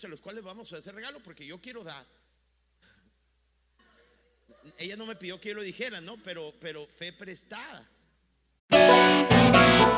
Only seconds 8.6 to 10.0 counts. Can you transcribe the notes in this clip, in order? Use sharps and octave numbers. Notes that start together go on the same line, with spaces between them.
F#3 D4 D5 E5 G#5
B4 F#5
A#1 C3 B3
F#3 E4 C#5 E5 F5
A4 B4